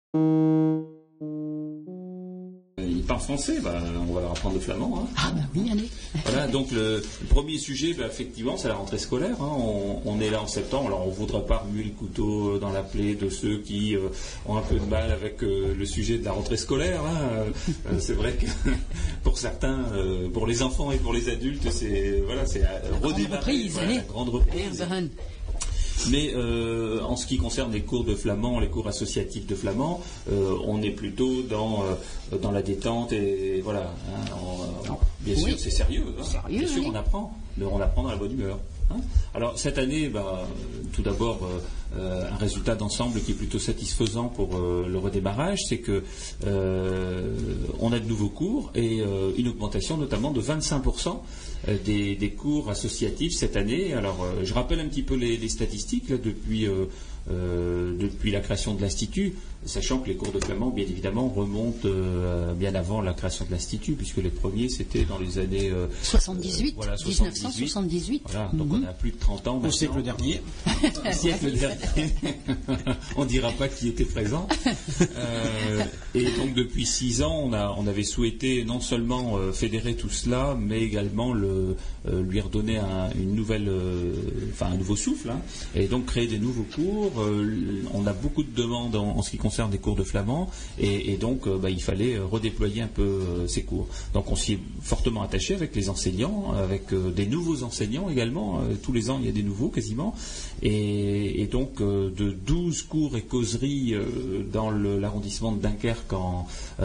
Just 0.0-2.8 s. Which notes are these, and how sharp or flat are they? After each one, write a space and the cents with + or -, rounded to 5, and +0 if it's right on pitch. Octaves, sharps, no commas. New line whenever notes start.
D#3 +25
D#3 -35
F#3 -20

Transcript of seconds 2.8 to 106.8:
Il parle français, bah, on va leur apprendre le flamand. hein. Ah ben oui, allez. Voilà, donc le, le premier sujet, bah, effectivement, c'est la rentrée scolaire. hein. On, on est là en septembre, alors on ne voudra pas remuer le couteau dans la plaie de ceux qui euh, ont un peu de mal avec euh, le sujet de la rentrée scolaire. hein. Euh, c'est vrai que pour certains, euh, pour les enfants et pour les adultes, c'est voilà, c'est euh, redémarrer, reprise, voilà, allez. la grande reprise. Mais euh, en ce qui concerne les cours de flamand, les cours associatifs de flamand, euh, on est plutôt dans, euh, dans la détente et voilà. hein, on- bien Oui. sûr, c'est sérieux. hein. Sérieux, bien sûr, oui. on apprend. Mais on apprend dans la bonne humeur. Hein. Alors cette année, bah, tout d'abord, euh, un résultat d'ensemble qui est plutôt satisfaisant pour le redémarrage, c'est que on a de nouveaux cours et une augmentation notamment de 25% des, cours associatifs cette année. Alors je rappelle un petit peu les, statistiques depuis euh, depuis la création de l'Institut, sachant que les cours de flamand, bien évidemment, remontent euh, bien avant la création de l'Institut, puisque les premiers, c'était dans les années... 78, 1978. Voilà, donc on a plus de 30 ans. Au siècle dernier. Au siècle dernier. on ne dira pas qui était présent. Euh, et donc depuis 6 ans, on, a, on avait souhaité non seulement fédérer tout cela, mais également le, lui redonner un, une nouvelle, enfin un nouveau souffle, hein, et donc créer des nouveaux cours euh, on a beaucoup de demandes en, ce qui concerne les cours de flamand, et, donc euh, bah, il fallait euh, redéployer un peu ces cours. Donc on s'y est fortement attaché avec les enseignants, avec des nouveaux enseignants également. tous les ans, il y a des nouveaux quasiment. Et, donc de 12 cours et causeries dans l'arrondissement de Dunkerque en,